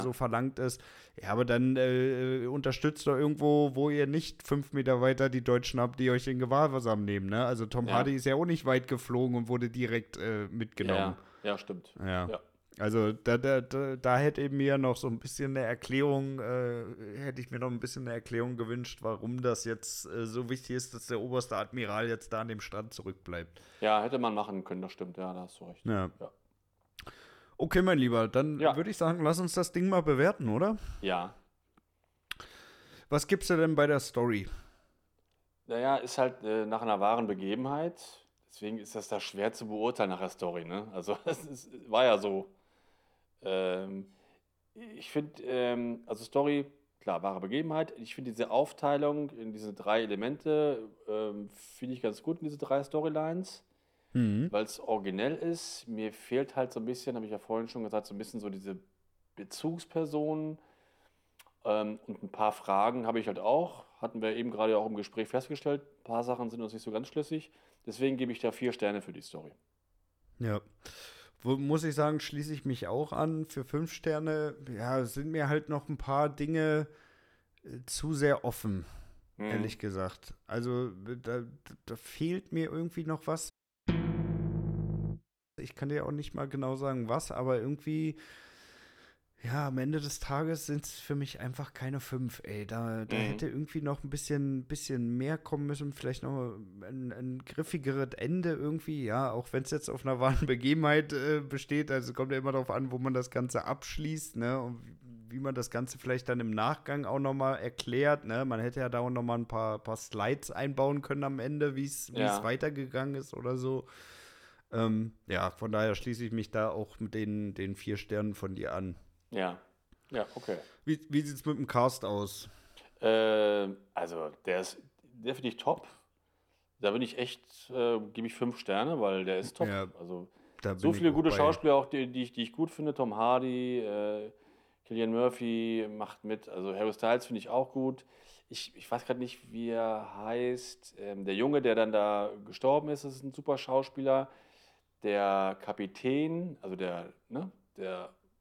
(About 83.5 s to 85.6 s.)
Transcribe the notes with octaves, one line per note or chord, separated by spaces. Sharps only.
G#1 E3 F3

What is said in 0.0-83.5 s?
so verlangt ist. Ja, aber dann unterstützt doch irgendwo, wo ihr nicht fünf Meter weiter die Deutschen habt, die euch in Gewahrsam nehmen. Ne? Also, Tom ja. Hardy ist ja auch nicht weit geflogen und wurde direkt mitgenommen. Ja, ja stimmt. ja. Also da, da, da, da hätte mir noch so ein bisschen eine Erklärung, äh, hätte ich mir noch ein bisschen eine Erklärung gewünscht, warum das jetzt äh, so wichtig ist, dass der oberste Admiral jetzt da an dem Strand zurückbleibt. Ja, hätte man machen können, das stimmt, ja, da hast du recht. Ja. ja. Okay, mein Lieber, dann ja. würde ich sagen, lass uns das Ding mal bewerten, oder? Ja. Was gibst du denn bei der Story? Naja, ist halt äh, nach einer wahren Begebenheit. Deswegen ist das da schwer zu beurteilen nach der Story. Ne? Also, es war ja so. Ähm, ich finde, ähm, also Story, klar, wahre Begebenheit. Ich finde diese Aufteilung in diese drei Elemente, ähm, finde ich ganz gut in diese drei Storylines, mhm. weil es originell ist. Mir fehlt halt so ein bisschen, habe ich ja vorhin schon gesagt, so ein bisschen so diese Bezugspersonen. Ähm, und ein paar Fragen habe ich halt auch. Hatten wir eben gerade auch im Gespräch festgestellt. Ein paar Sachen sind uns nicht so ganz schlüssig. Deswegen gebe ich da vier Sterne für die Story. Ja. Wo, muss ich sagen, schließe ich mich auch an. Für fünf Sterne, ja, sind mir halt noch ein paar Dinge äh, zu sehr offen, mhm. ehrlich gesagt. Also da, da fehlt mir irgendwie noch was.